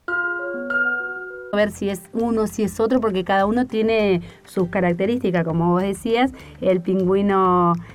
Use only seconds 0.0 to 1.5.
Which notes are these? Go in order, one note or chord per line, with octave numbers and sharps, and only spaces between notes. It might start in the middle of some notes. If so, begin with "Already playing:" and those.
F4 F6
G#4
C#5
B3
B4 F6
F#5
F#4
F#4
B4